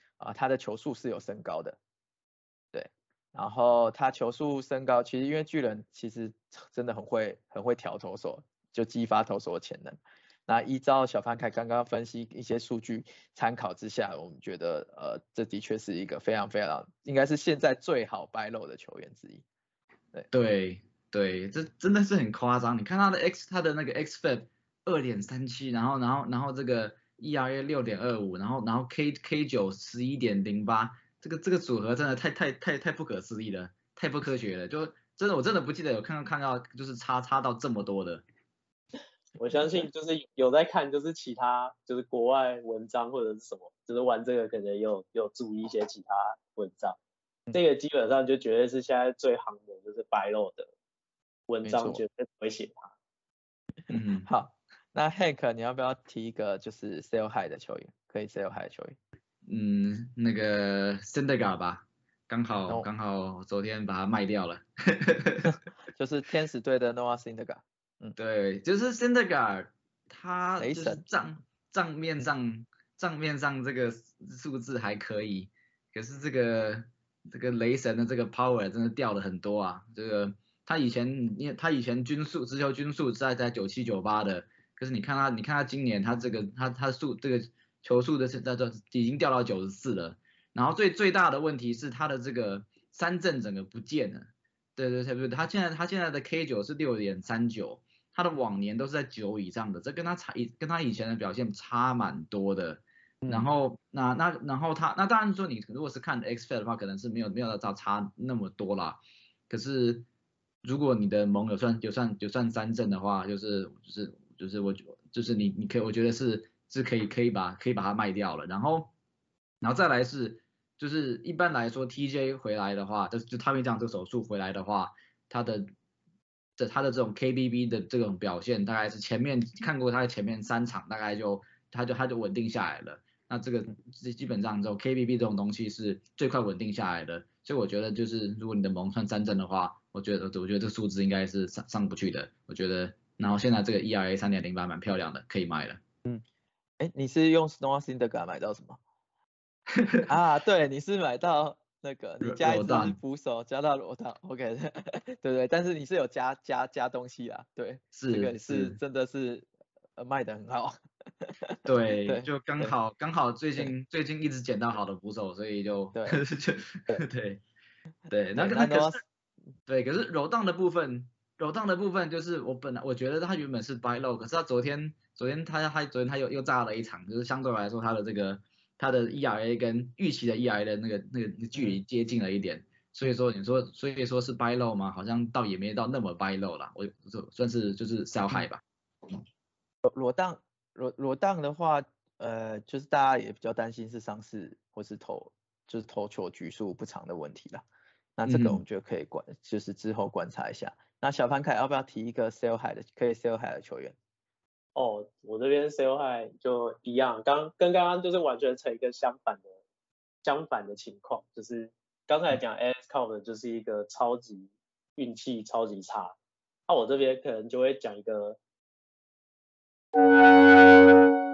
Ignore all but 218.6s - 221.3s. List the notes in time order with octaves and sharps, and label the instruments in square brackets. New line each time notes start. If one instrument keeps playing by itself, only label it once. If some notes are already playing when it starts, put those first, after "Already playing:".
[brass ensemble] C#4 A#4 F#5